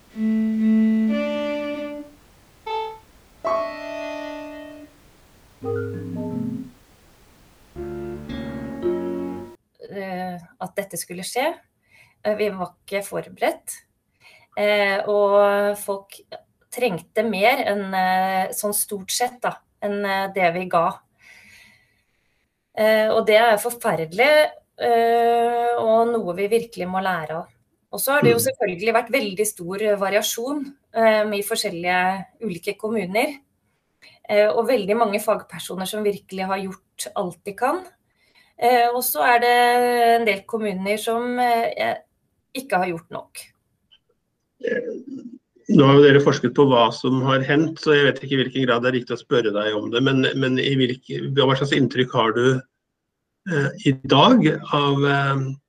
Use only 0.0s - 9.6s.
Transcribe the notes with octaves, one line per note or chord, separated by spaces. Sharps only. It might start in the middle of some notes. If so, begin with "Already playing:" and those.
A3
A3
D4
A4
D4 D#5 E5 C#6
G#2 C4 G#4 A#4 G5 D#6
F6 F#6
F3 C4 D4
F3 B3 G#4 D#5 A5
C3 A3 B3 C4
D2 F4
D2 C3 A#3 C#4
F#2 F4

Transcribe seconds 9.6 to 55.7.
at, dette skulle skje. Uh, vi var ikke forberedt. Eh, og folk trengte mer enn eh, sånn stort sett da, enn eh, det vi ga. Og det er forferdelig, og noe vi virkelig må lære av. Og så har det jo mm. selvfølgelig vært veldig stor variasjon i forskjellige ulike kommuner. Og veldig mange fagpersoner som virkelig har gjort alt de kan. Og så er det en del kommuner som ikke har gjort nok. Nå har jo dere forsket på hva som har hendt, så jeg vet ikke i hvilken grad det er riktig å spørre deg om det. Men, men hvilke, hva slags inntrykk har du eh, i dag av, eh,